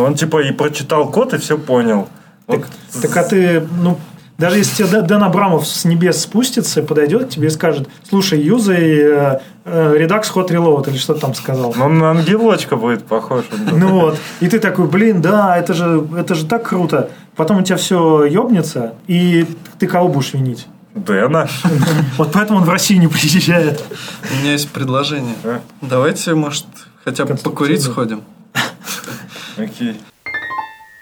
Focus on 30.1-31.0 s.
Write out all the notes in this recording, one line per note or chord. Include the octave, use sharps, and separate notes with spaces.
C7
A6
A#6
C6
A5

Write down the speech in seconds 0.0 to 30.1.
Он типа и прочитал код, и все понял. Вот. Так а ты, ну, даже если тебе Дэн Абрамов с небес спустится, подойдет к тебе и скажет, слушай, юзай э, э, Redux Hot Reload, или что там сказал. Ну, на ангелочка будет похож. Ну вот, и ты такой, блин, да, это же, это же так круто. Потом у тебя все ебнется, и ты кого будешь винить? Дэна. Вот поэтому он в Россию не приезжает. У меня есть предложение. А? Давайте, может, хотя бы покурить сходим, Окей.